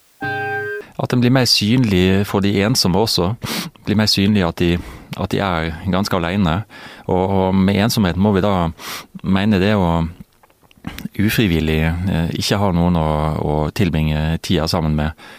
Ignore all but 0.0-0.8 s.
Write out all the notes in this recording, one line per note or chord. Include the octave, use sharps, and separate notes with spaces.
G#2 C3 G#3 D4 G5 G6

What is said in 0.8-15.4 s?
at den blir mer synlig for de ensomme også. Blir mer synlig at de, at de er ganske alene. Og, og med ensomhet må vi da mene det å ufrivillig eh, ikke ha noen å, å, tilbringe tida sammen med.